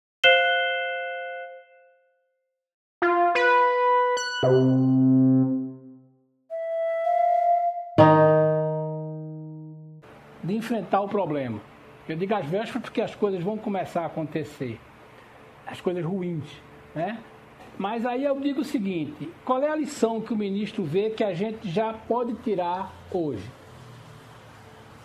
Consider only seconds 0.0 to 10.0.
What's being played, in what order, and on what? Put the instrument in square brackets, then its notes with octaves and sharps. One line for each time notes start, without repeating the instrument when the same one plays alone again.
[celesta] C5 F5 F#6 C7 E7 G7
[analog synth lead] F4
B4
F#6
C3
[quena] E5
[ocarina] F5
[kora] D#3 D#4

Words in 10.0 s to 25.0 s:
de enfrentar o problema. Eu digo às vésperas porque as coisas vão começar a acontecer, as coisas ruins, né? Mas aí eu digo o seguinte: qual é a lição que o ministro vê que a gente já pode tirar hoje?